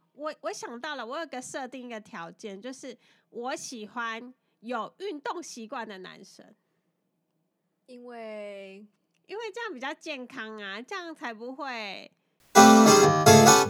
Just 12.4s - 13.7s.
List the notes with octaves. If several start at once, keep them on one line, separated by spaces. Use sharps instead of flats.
G3 A3 A#3 C4 G4 B4
D#3 G3 C#4 G#4 C5
D#2
C#2 A3 G#4 A4 F5 G#5
B3 C#4 G4 A4 F#5 G#5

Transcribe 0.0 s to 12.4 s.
我我想到了，我有个设定一个条件，就是我喜欢有运动习惯的男生，因为因为这样比较健康啊，这样才不会